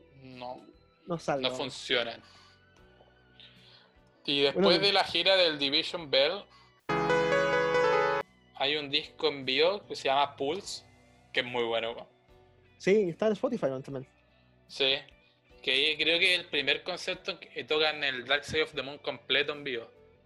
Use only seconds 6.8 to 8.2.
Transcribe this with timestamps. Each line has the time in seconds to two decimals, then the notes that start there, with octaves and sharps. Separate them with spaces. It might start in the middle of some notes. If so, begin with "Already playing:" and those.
6.89 C#2 C#3 E3 G#4
7.10 B4
7.32 C#5
7.53 B4
7.74 B4
7.84 A4
7.93 G#4
8.02 A4